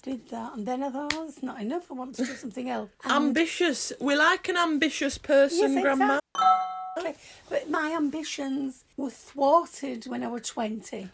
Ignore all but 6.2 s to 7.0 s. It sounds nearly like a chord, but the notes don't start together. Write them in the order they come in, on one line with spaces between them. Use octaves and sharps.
C#6 E6 F#5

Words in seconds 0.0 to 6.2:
Did that and then I thought, oh, it's not enough. I want to do something else. And- ambitious. We like an ambitious person, Yes, Grandma.